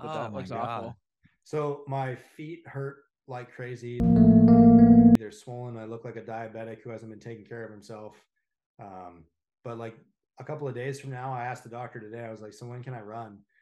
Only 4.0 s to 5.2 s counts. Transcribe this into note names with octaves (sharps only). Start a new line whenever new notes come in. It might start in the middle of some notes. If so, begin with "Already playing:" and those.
Already playing: A1 A2 F3 A#3
A3
A#3
B3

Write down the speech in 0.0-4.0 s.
But Oh that looks God. awful. So my feet hurt like crazy.